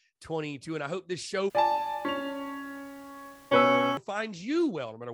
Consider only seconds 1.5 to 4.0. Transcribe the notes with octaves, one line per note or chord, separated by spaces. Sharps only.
D5 G#5 A5
C#4 F7
B2 C#4 B4 E6